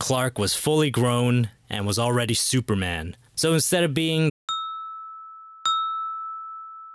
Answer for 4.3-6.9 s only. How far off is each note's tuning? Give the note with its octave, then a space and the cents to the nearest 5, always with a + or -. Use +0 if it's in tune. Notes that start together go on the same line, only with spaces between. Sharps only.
E6 -10
E6 -5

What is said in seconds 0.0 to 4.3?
Clark was fully grown and was already Superman. So instead of being